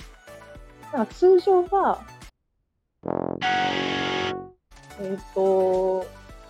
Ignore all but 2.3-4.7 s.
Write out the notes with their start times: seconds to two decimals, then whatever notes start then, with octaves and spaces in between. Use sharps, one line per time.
3.04 F1
3.43 F#1 C#4 D#4 F#5
3.76 F#4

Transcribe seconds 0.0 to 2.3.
だから通常は、